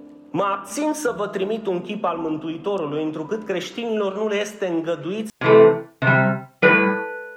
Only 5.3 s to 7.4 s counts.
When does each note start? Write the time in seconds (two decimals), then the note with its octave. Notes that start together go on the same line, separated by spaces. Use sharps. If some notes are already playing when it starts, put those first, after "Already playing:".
5.41 C3 E3 A3
6.02 C3
6.07 G3
6.62 A2 G3 B4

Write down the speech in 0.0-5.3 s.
Mă abțin să vă trimit un chip al Mântuitorului, întrucât creștinilor nu le este îngăduit